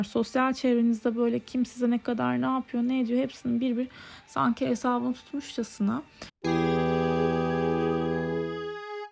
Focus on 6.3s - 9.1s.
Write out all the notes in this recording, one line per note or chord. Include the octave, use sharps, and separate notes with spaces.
E2 E3 G4 G#4